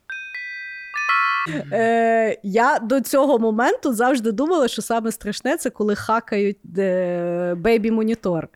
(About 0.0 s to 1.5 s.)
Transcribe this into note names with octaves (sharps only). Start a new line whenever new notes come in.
G6 D#7
B6
D6 A6 D#7
C#6 E6 F6 B6 D#7